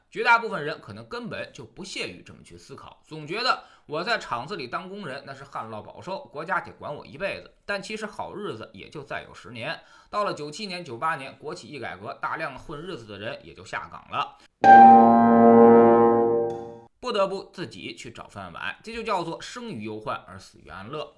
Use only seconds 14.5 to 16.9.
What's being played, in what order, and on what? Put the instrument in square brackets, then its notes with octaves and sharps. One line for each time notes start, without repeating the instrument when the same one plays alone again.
[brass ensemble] A1 A#2 [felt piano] G5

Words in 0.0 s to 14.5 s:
绝大部分人可能根本就不屑于这么去思考，总觉得我在厂子里当工人那是旱涝保收，国家得管我一辈子。但其实好日子也就再有十年。到了九七年、九八年，国企一改革，大量混日子的人也就下岗了。